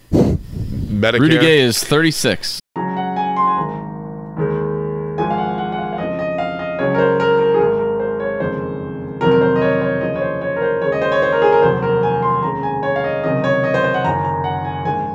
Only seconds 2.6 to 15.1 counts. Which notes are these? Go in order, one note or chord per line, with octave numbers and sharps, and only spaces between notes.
C#2 C#3 F#3 A#5
F#5
G#5
C6
G#5
G#1 G#2 D#3 A#5
D#2 D#3 G#3
G#1 G#2 F3 G#3 G#5
F5
F#5
F#5
F#5
F5
F5
F2 C#3 F3 D#5
D#5
F5
D#5
C#2 C#3 F#3 C#5
A#4
C5
A#4
A#4
G#4
G#1 G#2 D#3 G#3 A#4
A#4
C5
C#5
F#1 F2 D#3 G#3 C5
F2 C3 D#3 F#3 A#4
A#4
C5
D#5
C#5
C#5
D#2 C#3 F3 D#5
C#5
C5
C#5
A#4
C5
D#2 C#3 G#3 C#5
D#5
C5
C#5
C5
A#4
G#4
A#4
F1 D#2 D#3 F#3 C5
A#4
G#5
C6
F1 D#2 C#3 G#3 A#5
G#5
C#5
F5
D#5
C#2 C3 D#3 F#3 D#5
C#5
D#5
C5
C5
F#5
F#1 F#2 D#3 A#5
A#5
F#5
G#5
A#1 G#2 D#3 G#5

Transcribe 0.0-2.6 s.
Medicare. Rudy Gay is 36.